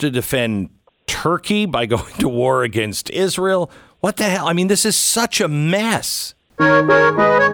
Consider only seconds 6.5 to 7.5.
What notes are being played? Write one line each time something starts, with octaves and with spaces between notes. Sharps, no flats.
D#3 A#4 C#5
G#4 A#4 C#5
G#3 B4 D#5
C#5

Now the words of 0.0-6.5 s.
to defend Turkey by going to war against Israel? What the hell? I mean, this is such a mess.